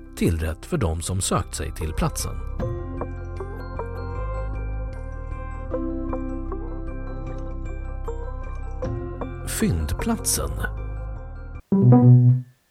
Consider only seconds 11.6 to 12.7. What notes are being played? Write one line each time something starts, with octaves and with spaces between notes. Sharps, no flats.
G3
B2
B3
B2